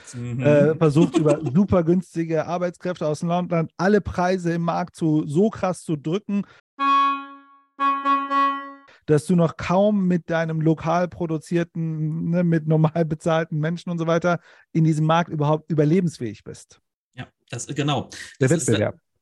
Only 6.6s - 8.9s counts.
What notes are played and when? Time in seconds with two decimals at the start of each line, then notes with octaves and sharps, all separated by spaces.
6.80 C#4
7.80 C#4
8.04 C#4
8.30 C#4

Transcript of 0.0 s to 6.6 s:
Mhm. äh, versucht über super günstige Arbeitskräfte aus dem Land alle Preise im Markt zu, so krass zu drücken,